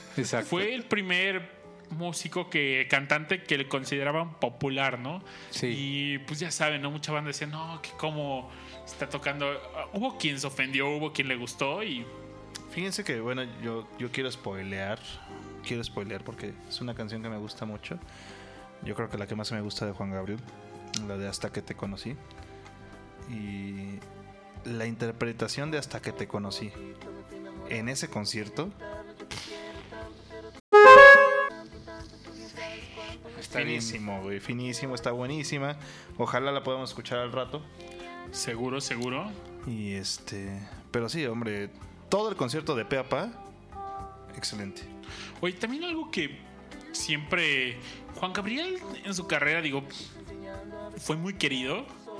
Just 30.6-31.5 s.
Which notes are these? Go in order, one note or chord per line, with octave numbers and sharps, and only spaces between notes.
G#4
C5
C#5